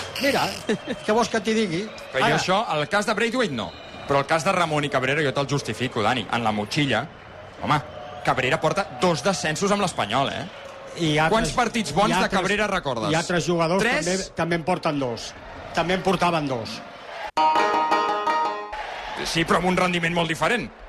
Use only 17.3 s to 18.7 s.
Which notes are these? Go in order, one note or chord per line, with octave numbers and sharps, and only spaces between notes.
D#3
G#3 D#4 A#4
D#3
G#3 D#4 A#4
G#3
D#4 A#4
G#3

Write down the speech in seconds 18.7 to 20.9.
Sí, però amb un rendiment molt diferent.